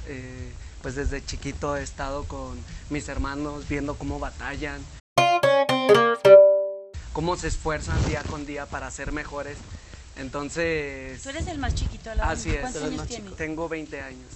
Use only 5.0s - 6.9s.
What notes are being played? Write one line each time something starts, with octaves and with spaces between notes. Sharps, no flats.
F4
C#4
C4
G#3
A#3
G3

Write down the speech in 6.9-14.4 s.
cómo se esfuerzan día con día para ser mejores. Entonces, Tú eres el más chiquito de la banda. así es. ¿Cuántos años más tienes? Tengo 20 años.